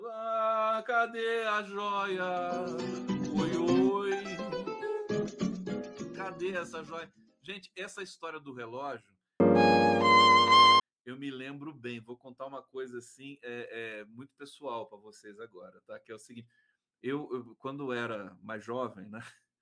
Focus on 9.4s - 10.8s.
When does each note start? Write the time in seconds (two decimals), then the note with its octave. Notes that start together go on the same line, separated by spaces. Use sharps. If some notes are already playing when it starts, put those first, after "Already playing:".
Already playing: G2 F3 A#3 C#4 G#4
9.56 G#5
10.03 C6
10.49 C6